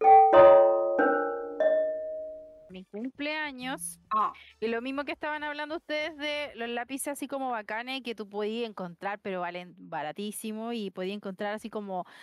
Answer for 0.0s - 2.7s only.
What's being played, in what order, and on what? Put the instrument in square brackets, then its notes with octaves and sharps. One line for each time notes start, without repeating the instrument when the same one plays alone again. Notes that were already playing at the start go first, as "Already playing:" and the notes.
[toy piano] A4 G5
F4 C#5 D#5 A#5 C6 D#6
C#4 D4 A#4 C5
D#5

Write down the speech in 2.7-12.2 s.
mi cumpleaños. Ah, Y lo mismo que estaban hablando ustedes de los lápices así como bacanes que tú podías encontrar, pero valen baratísimo y podías encontrar así como